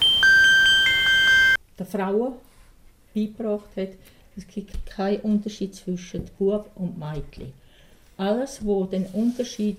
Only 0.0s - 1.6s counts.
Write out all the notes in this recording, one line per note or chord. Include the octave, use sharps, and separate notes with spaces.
G7
G6
G7
G7
C7
G6
G6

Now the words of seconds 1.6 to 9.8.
der Frauen beigebracht hat, es gibt keinen Unterschied zwischen Bub und Mädchen. Alles, wo den Unterschied